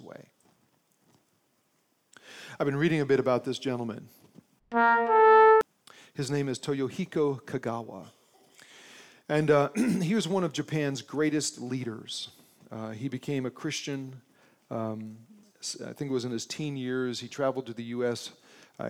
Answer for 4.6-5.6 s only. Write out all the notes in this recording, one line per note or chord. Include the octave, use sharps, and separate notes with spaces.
A#3
A4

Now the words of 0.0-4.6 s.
way. I've been reading a bit about this gentleman.